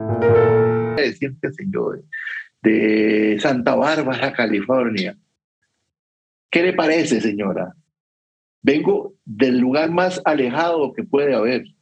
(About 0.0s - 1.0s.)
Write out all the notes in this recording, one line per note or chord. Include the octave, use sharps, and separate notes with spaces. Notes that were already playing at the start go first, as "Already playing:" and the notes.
Already playing: A2
A#2
A#4
A#2
A4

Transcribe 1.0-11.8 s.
a decir que de Santa Bárbara, California. ¿Qué le parece, señora? vengo del lugar más alejado que puede haber.